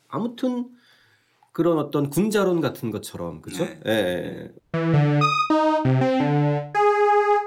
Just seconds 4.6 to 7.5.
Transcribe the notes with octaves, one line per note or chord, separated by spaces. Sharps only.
E3
D3
D#6
D#4
C3
C4
D3
G#4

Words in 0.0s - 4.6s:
아무튼 그런 어떤 군자론 같은 것처럼 그죠? 네. 예, 예.